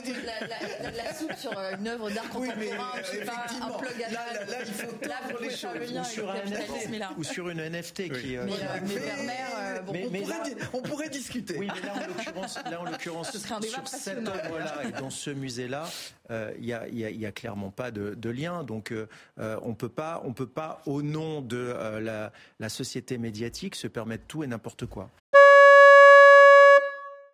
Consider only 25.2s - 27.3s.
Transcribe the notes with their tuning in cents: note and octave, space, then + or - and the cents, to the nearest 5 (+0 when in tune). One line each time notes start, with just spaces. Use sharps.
C#5 +25